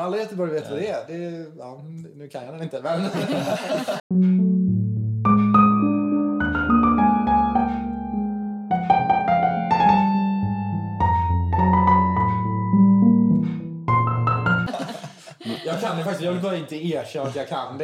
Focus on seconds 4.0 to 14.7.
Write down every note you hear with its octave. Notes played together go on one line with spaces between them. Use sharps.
F#3
A3
A2
A2
G#3 D6
G#3 D#6
D4
D4
D#2 F#6
F6
A#3 D#6
D6
G#3 G#5
C#2 G#5
A#3 G5
A#3
G#3
G#3
F3 F#5
G5
C3
G5
F3 F5
F#5
A3
A5
G#5
G3 A5
G3
G#2
E3
F2 A#5
F2
A5
F#3 A#5
B5
F#3 B5
A2 B5
A2
G3
A#3
E3
E3
A#2 C6
E6
A#2
E6
F3 F6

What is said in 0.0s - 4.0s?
Alla i Göteborg vet vad det är. Det är ja, nu kan jag den inte, men...